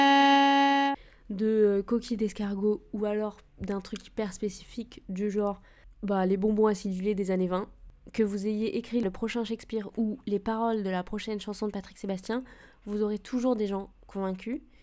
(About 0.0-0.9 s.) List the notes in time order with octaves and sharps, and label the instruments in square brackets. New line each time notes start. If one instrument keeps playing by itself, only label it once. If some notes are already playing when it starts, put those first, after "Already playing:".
Already playing: [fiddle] C#4